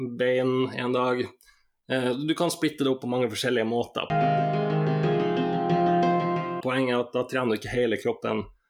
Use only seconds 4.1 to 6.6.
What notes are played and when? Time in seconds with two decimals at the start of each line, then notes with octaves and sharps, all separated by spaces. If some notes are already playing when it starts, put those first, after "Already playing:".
Already playing: D#3 G#3 D#5 F5 G5
4.21 C3
4.37 C3
4.53 G#3
4.70 D#3
4.87 C3
5.03 F3 G#4
5.20 D#4
5.37 C4
5.53 F3
5.70 F3
5.86 D#4
6.02 C4 C5
6.20 F3
6.36 F3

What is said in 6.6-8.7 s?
Poenget er at da trener du ikke hele kroppen